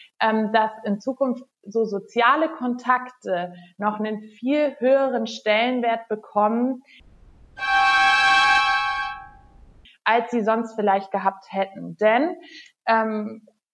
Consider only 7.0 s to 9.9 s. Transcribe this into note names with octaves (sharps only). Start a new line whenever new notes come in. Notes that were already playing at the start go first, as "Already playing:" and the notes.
G5 G#5 C#6 E6 G6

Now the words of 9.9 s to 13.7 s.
als sie sonst vielleicht gehabt hätten. Denn ähm,